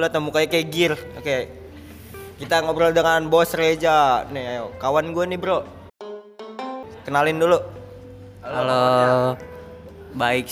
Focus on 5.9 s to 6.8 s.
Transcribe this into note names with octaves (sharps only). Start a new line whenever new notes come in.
G#3
A3
C4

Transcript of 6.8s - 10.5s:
Kenalin dulu. Halo. Baik